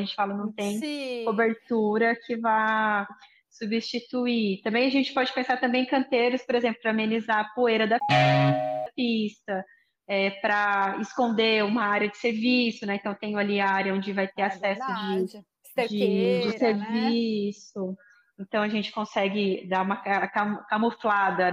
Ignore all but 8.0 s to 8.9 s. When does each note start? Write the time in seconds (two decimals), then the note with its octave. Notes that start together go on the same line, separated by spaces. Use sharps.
8.01 G#5
8.11 C#3 D#5 F#5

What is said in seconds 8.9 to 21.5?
pista, é, para esconder uma área de serviço, né? Então tenho ali a área onde vai ter é acesso de, de, de, né? serviço. Né? Então a gente consegue dar uma camuflada,